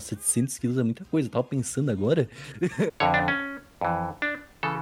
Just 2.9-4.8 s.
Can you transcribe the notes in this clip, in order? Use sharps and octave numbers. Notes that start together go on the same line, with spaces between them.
F2 D3 C#5
D4
C#4
F2 E3
D4
C#3 E3 A4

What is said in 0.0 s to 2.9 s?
700 quilos é muita coisa. Eu tava pensando agora.